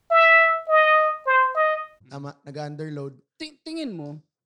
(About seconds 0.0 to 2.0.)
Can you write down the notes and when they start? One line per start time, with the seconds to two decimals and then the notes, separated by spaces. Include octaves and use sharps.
0.11 E5
0.68 D#5
1.26 C5
1.55 D#5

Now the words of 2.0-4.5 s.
Tama, nag-underload. Ti- tingin mo,